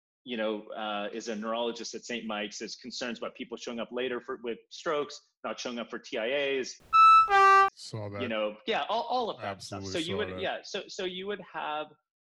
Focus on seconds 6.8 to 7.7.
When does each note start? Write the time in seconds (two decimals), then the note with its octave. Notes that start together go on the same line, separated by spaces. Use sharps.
6.94 E6
7.30 G4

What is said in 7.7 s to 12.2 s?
Saw that. You know, yeah, all, all of that Absolutely stuff. So you would, that. yeah, so so you would have